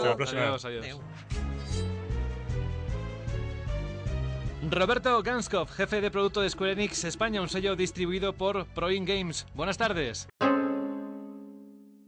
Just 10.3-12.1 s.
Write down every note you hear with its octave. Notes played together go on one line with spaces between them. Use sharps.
G#3 C4 C#4 G#4 A4